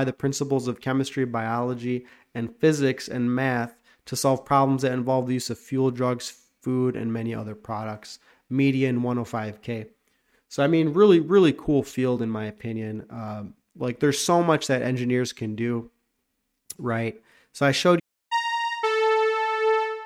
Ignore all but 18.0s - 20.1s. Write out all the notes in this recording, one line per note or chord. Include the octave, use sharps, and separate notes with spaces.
A#5
A4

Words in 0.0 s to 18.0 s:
the principles of chemistry, biology, and physics and math to solve problems that involve the use of fuel, drugs, food, and many other products. Median 105K. So, I mean, really, really cool field, in my opinion. Um, like, there's so much that engineers can do, right? So, I showed